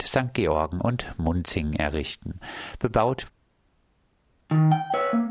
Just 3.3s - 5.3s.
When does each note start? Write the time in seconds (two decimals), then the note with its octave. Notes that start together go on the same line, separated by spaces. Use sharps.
4.51 D#3
4.72 G5
4.94 B4 C#5 E5
5.13 A#3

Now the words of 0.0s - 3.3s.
St. Georgen und Munzingen errichten. Bebaut